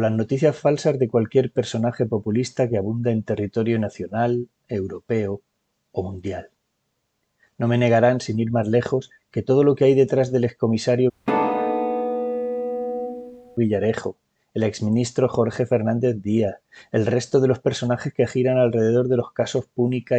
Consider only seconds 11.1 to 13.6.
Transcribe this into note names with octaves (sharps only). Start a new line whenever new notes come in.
A#3 B3 D4 D#4 G#4 A4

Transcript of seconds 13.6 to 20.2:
Villarejo, el exministro Jorge Fernández Díaz, el resto de los personajes que giran alrededor de los casos Púnica